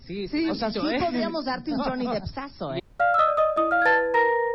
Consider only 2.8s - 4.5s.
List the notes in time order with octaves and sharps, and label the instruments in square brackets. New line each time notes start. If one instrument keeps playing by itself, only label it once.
[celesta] D5 F5 F6
E6
D#5 D#6
D5
D#5 D#6
E4 D#5 D#6
F5 F6
G#6
B4 A5 A6
A#4 A#5 A#6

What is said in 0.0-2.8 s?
Sí, sí. O sea, sí ¿eh? podríamos darte un Johnny Deppsazo, ¿eh?